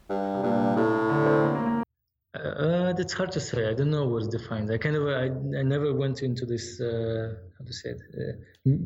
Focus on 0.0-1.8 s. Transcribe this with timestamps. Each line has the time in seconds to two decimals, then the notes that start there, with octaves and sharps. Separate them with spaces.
0.09 G2
0.34 C3
0.43 G2 A#2
0.76 A2 C3
1.10 D3
1.26 C4
1.44 A#3
1.55 A#3
1.66 A#3